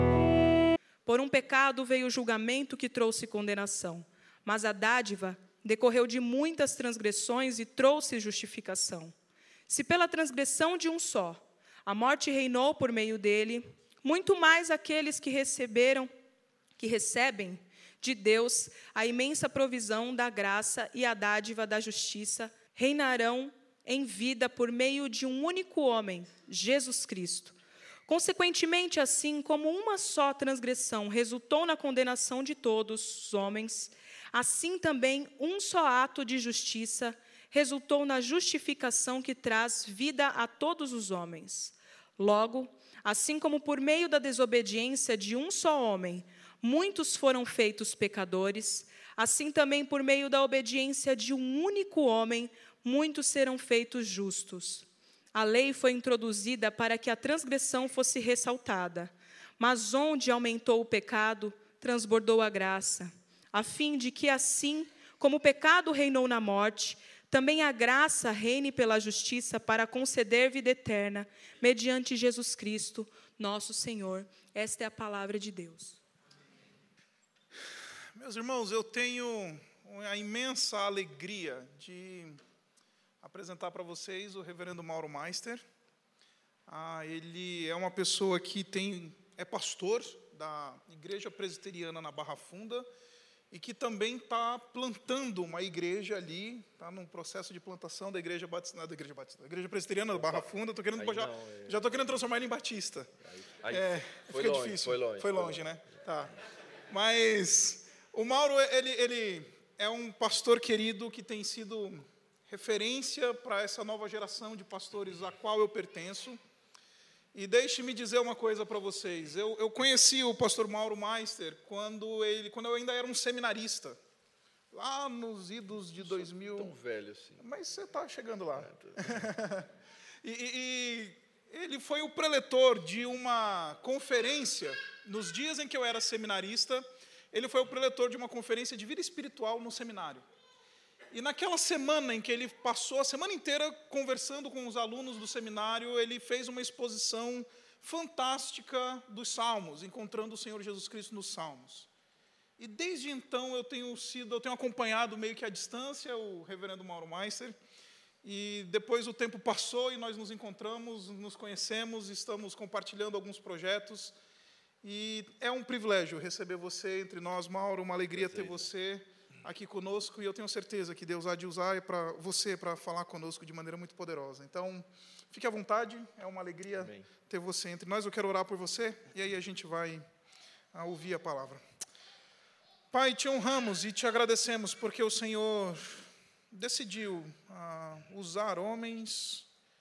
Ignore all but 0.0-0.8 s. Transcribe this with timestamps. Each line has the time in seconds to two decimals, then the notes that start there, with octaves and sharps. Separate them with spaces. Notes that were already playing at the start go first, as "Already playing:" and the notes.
Already playing: E2 B2 B3
0.16 E4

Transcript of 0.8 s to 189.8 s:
Por um pecado veio o julgamento que trouxe condenação, mas a dádiva decorreu de muitas transgressões e trouxe justificação. Se pela transgressão de um só, a morte reinou por meio dele, muito mais aqueles que receberam, que recebem de Deus a imensa provisão da graça e a dádiva da justiça, reinarão em vida por meio de um único homem, Jesus Cristo. Consequentemente, assim como uma só transgressão resultou na condenação de todos os homens, assim também um só ato de justiça resultou na justificação que traz vida a todos os homens. Logo, assim como por meio da desobediência de um só homem, muitos foram feitos pecadores, assim também por meio da obediência de um único homem, muitos serão feitos justos. A lei foi introduzida para que a transgressão fosse ressaltada, mas onde aumentou o pecado, transbordou a graça, a fim de que assim como o pecado reinou na morte, também a graça reine pela justiça para conceder vida eterna, mediante Jesus Cristo, nosso Senhor. Esta é a palavra de Deus. Meus irmãos, eu tenho a imensa alegria de apresentar para vocês o reverendo Mauro Meister. Ah, ele é uma pessoa que tem, é pastor da Igreja Presbiteriana na Barra Funda e que também está plantando uma igreja ali, está num processo de plantação da igreja batista, da igreja batista, da igreja presbiteriana da Barra Funda. Tô querendo aí já, é... já tô querendo transformar ele em batista. Aí, aí, é, foi longe, difícil. Foi longe, foi longe, foi longe, né? Tá. Mas o Mauro ele, ele é um pastor querido que tem sido referência para essa nova geração de pastores a qual eu pertenço. E deixe-me dizer uma coisa para vocês. Eu, eu, conheci o pastor Mauro Meister quando, ele, quando eu ainda era um seminarista. Lá nos idos de 2000. Tão velho assim. Mas você está chegando lá. É, e, e, e ele foi o preletor de uma conferência, nos dias em que eu era seminarista, ele foi o preletor de uma conferência de vida espiritual no seminário. E naquela semana em que ele passou a semana inteira conversando com os alunos do seminário, ele fez uma exposição fantástica dos Salmos, encontrando o Senhor Jesus Cristo nos Salmos. E desde então eu tenho sido, eu tenho acompanhado meio que à distância o reverendo Mauro Meister, e depois o tempo passou e nós nos encontramos, nos conhecemos, estamos compartilhando alguns projetos. E é um privilégio receber você entre nós, Mauro, uma alegria ter você aqui conosco e eu tenho certeza que Deus há de usar para você para falar conosco de maneira muito poderosa. Então, fique à vontade, é uma alegria Amém. ter você entre nós. Eu quero orar por você e aí a gente vai ah, ouvir a palavra. Pai, te honramos e te agradecemos porque o Senhor decidiu ah, usar homens